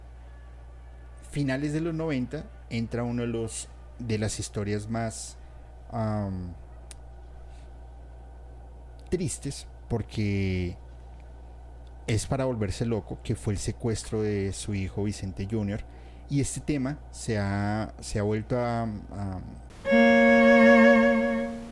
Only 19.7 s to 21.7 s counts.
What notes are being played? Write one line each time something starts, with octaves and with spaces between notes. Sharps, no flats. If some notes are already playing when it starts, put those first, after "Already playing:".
A#3 C#5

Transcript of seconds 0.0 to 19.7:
finales de los 90 entra uno de los de las historias más tristes porque es para volverse loco que fue el secuestro de su hijo Vicente Jr. y este tema se ha, se ha vuelto a,